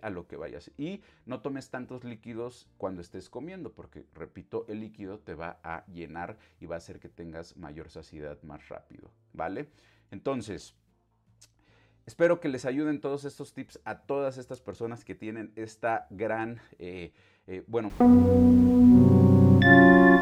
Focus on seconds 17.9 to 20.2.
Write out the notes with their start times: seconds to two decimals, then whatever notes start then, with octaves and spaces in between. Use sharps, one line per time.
18.00 F#2 B3
18.86 G2 C3 F#3
19.62 F#3 C#4 F4 A6